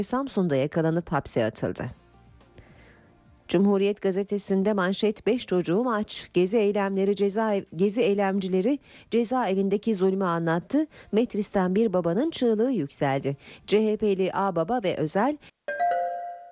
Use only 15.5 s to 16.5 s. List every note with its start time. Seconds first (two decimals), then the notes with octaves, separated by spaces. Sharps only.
15.68 D5
15.80 F5
15.91 C5